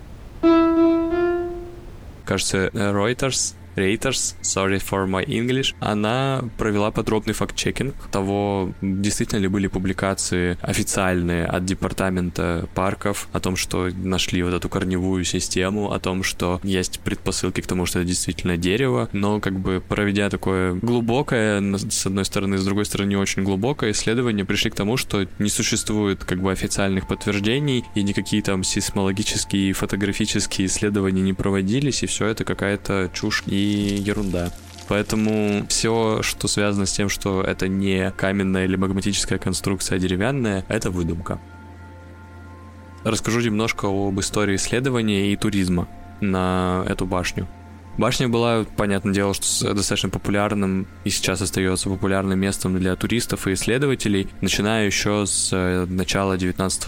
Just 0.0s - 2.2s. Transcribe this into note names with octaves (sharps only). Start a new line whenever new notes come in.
E4
E4
F4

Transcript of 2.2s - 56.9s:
кажется, Reuters, Reuters, sorry for my English, она провела подробный факт-чекинг того, действительно ли были публикации официальные от департамента парков о том, что нашли вот эту корневую систему, о том, что есть предпосылки к тому, что это действительно дерево, но как бы проведя такое глубокое, с одной стороны, с другой стороны, не очень глубокое исследование, пришли к тому, что не существует как бы официальных подтверждений и никакие там сейсмологические и фотографические исследования не проводились, и все это какая-то чушь и ерунда. Поэтому все, что связано с тем, что это не каменная или магматическая конструкция, а деревянная, это выдумка. Расскажу немножко об истории исследования и туризма на эту башню. Башня была, понятное дело, что достаточно популярным и сейчас остается популярным местом для туристов и исследователей, начиная еще с э, начала 19